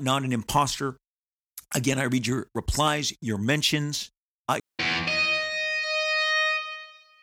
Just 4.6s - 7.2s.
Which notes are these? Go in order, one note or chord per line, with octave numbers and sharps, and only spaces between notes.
E2
D#5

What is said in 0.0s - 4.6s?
not an imposter. Again, I read your replies, your mentions, uh,